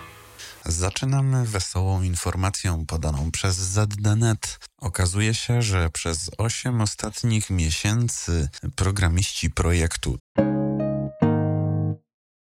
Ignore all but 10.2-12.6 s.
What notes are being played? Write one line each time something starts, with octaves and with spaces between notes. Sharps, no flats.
C#2 C#3 G#3 D#4 C#5
D#5
G#2 D#3 A#3 D#4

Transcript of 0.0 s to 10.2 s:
Zaczynamy wesołą informacją podaną przez ZDNet. Okazuje się, że przez 8 ostatnich miesięcy programiści projektu